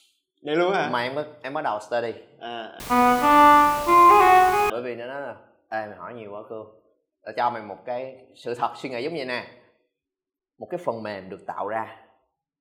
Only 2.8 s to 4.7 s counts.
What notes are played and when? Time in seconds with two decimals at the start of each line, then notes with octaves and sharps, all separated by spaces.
2.91 B3
3.23 D4
3.88 F4
4.11 G#4
4.20 F#4
4.53 G#4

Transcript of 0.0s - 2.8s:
Vậy luôn hả? Mà em em bắt đầu study. À, à.